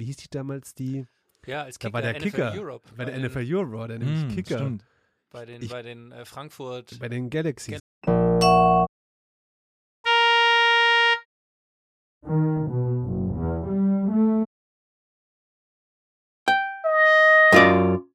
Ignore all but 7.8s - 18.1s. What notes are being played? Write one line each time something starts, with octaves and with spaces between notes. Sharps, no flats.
A#1 E7
E5 F#5 C#6
A#4
D#3
B2
F#1
E2
G3
A3
G5
D#5
F#2 F4 D5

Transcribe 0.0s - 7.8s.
wie hieß die damals, die? ja, als Da Kicker war der NFL Kicker. Europe. Bei der NFL Euro war der nämlich Hm, Kicker. Stimmt. Bei den, Ich- bei den äh, Frankfurt Bei den Galaxies,